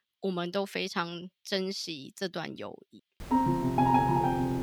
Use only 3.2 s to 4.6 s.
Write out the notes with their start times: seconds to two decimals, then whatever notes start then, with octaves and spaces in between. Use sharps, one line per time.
3.31 C4 A#5
3.46 F3
3.62 C3
3.78 C3 G#5
3.86 A#5
3.93 C4 G#5
4.08 F3 A#5
4.16 G#5
4.24 C3 G5
4.39 C3